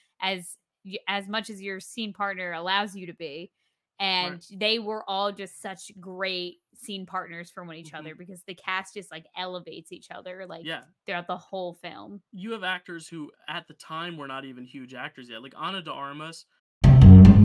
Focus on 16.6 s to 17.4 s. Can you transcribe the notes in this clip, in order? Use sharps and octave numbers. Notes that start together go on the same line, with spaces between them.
C3
F#2
G#2